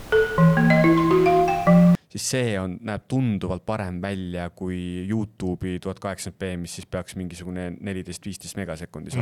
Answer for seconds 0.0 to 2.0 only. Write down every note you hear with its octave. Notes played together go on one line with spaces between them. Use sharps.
A4
E3
A#3
D#5
E4
C6
F#4
F5
G5
F3